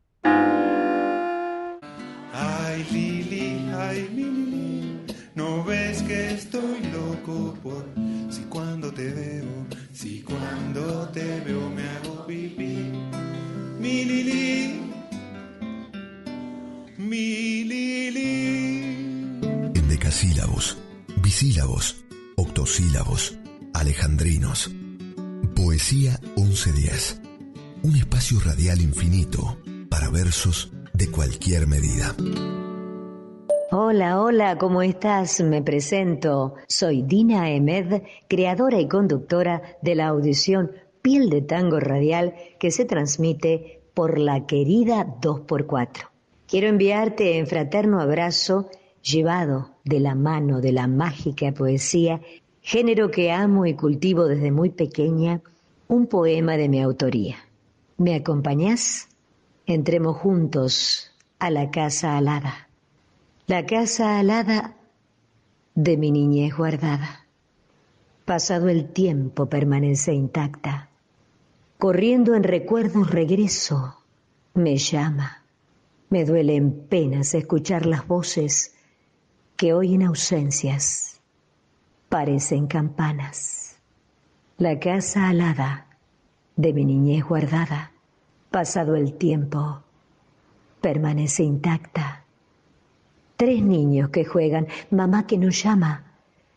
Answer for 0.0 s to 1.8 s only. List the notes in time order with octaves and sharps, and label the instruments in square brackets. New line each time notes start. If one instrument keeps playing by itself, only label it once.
[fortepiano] G#2 [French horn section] G3 B3 D4 [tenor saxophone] F4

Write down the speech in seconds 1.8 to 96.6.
Ay, Lili, ay, Lili, no ves que estoy loco por si cuando te veo si cuando te veo me hago pipí, mi Lili, mi Lili. En decasílabos, bisílabos, octosílabos, alejandrinos. Poesía 1110. Un espacio radial infinito para versos de cualquier medida. Hola, hola, ¿cómo estás? Me presento. Soy Dina Emed, creadora y conductora de la audición Piel de Tango Radial que se transmite por la querida 2x4. Quiero enviarte en fraterno abrazo, llevado de la mano de la mágica poesía, género que amo y cultivo desde muy pequeña, un poema de mi autoría. ¿Me acompañás? Entremos juntos a la casa alada. La casa alada de mi niñez guardada. Pasado el tiempo permanece intacta. Corriendo en recuerdos regreso, me llama. Me duele en penas escuchar las voces que hoy en ausencias parecen campanas. La casa alada de mi niñez guardada, pasado el tiempo, permanece intacta. Tres niños que juegan, mamá que nos llama,